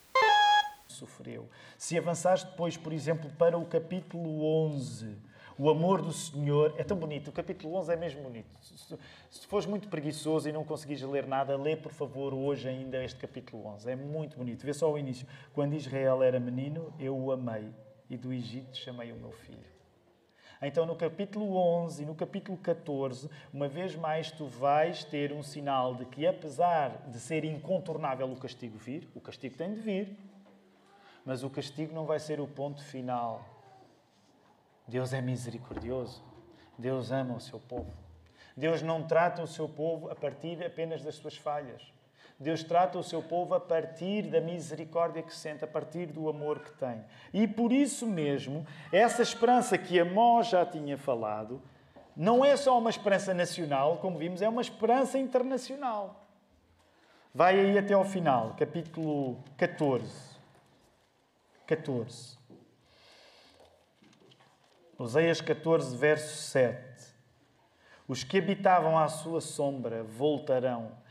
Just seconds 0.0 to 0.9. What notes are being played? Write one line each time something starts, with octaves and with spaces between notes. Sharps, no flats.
C5
A4
G#5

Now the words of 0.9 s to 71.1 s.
sofreu. Se avançares depois, por exemplo, para o capítulo 11, o amor do Senhor é tão bonito. O capítulo 11 é mesmo bonito. Se fores muito preguiçoso e não conseguires ler nada, lê, por favor, hoje ainda este capítulo 11. É muito bonito. Vê só o início. Quando Israel era menino, eu o amei e do Egito chamei o meu filho. Então, no capítulo 11 e no capítulo 14, uma vez mais, tu vais ter um sinal de que, apesar de ser incontornável o castigo vir, o castigo tem de vir, mas o castigo não vai ser o ponto final. Deus é misericordioso. Deus ama o seu povo. Deus não trata o seu povo a partir apenas das suas falhas. Deus trata o seu povo a partir da misericórdia que sente, a partir do amor que tem. E por isso mesmo, essa esperança que Amós já tinha falado, não é só uma esperança nacional, como vimos, é uma esperança internacional. Vai aí até ao final, capítulo 14. 14. Oseias 14, verso 7. Os que habitavam à sua sombra voltarão